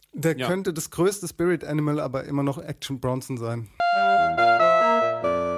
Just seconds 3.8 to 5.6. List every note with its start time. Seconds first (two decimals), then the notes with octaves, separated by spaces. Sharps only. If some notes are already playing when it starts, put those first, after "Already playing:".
Already playing: F5
3.95 G3
4.16 E2
4.37 A#2 F5
4.60 F3 E5
4.81 A#3
5.02 A#2
5.23 F2 D5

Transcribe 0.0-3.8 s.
Der Ja. könnte das größte Spirit Animal aber immer noch Action Bronson sein.